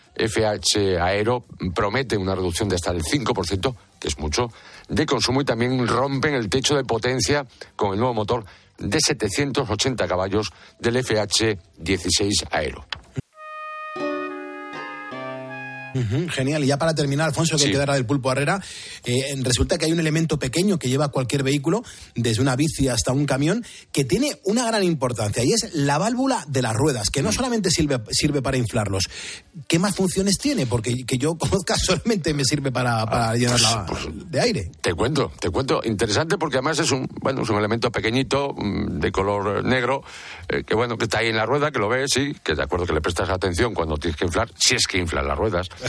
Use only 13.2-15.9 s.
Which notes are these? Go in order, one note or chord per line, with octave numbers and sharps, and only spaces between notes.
D#5
D4 F#4
G#4
A4 C5 A#5
C3 D5
G#5